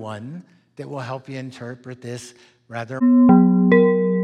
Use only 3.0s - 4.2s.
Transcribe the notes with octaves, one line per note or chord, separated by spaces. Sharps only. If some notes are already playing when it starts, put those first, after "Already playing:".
Already playing: B3
F#3
A#4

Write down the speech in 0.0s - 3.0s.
one that will help you interpret this rather